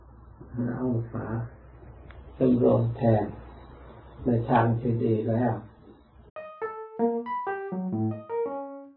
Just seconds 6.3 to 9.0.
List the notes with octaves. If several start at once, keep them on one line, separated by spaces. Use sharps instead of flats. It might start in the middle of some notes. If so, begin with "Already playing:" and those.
D#5
A4
A#3
B5
G4
F#3
A2
D#5
A#4
C#4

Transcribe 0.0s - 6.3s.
เอาฝาสำรวมแทนในทางที่ดีแล้ว